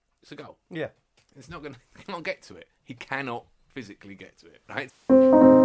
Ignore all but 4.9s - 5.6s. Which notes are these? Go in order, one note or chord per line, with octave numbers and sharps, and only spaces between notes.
C4
D#4
C4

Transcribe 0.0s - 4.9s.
it's a goal. yeah. It's not going to cannot get to it. He cannot physically get to it, right?